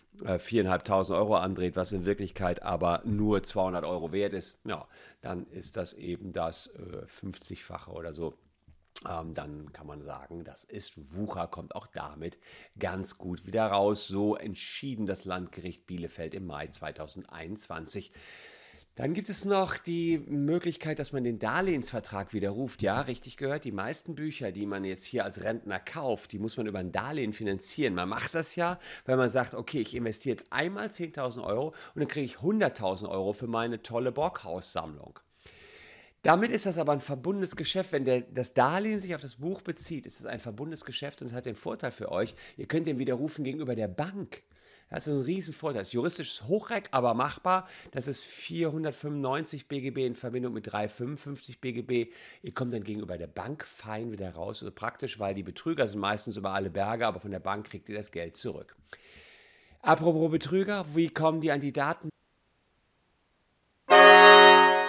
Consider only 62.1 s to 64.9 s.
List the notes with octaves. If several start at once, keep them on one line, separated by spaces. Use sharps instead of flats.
F#3 C#4 F#4 G#4 C#5 D#5